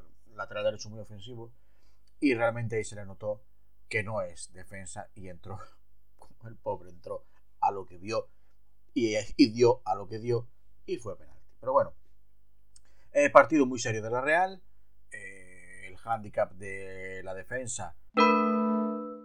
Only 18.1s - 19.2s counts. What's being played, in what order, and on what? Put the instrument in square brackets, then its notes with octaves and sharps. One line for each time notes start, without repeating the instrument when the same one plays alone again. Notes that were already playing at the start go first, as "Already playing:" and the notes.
[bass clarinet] A3 [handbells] D4 A#4 B5 [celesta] B4 E6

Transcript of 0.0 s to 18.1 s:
lateral derecho muy ofensivo, y realmente ahí se le notó que no es defensa y entró, como el pobre entró a lo que vio y, dio a lo que dio y fue penalti. Pero bueno, eh, partido muy serio de la Real, eh, el handicap de la defensa